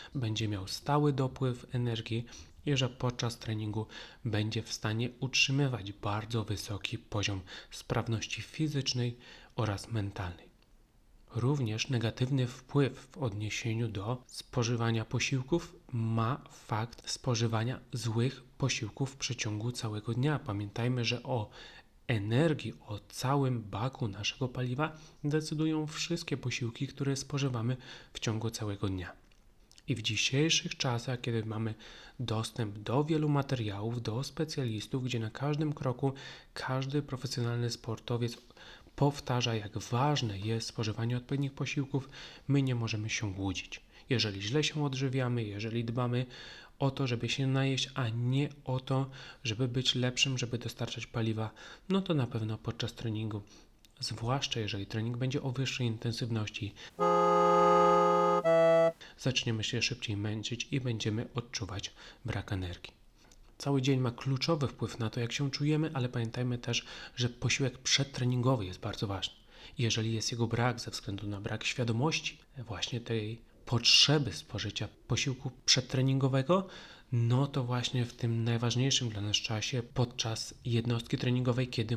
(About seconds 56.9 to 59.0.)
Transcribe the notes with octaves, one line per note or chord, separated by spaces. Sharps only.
F3 G#4
E3 E5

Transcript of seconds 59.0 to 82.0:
zaczniemy się szybciej męczyć i będziemy odczuwać brak energii. Cały dzień ma kluczowy wpływ na to, jak się czujemy, ale pamiętajmy też, że posiłek przedtreningowy jest bardzo ważny. Jeżeli jest jego brak ze względu na brak świadomości właśnie tej potrzeby spożycia posiłku przedtreningowego, no to właśnie w tym najważniejszym dla nas czasie, podczas jednostki treningowej, kiedy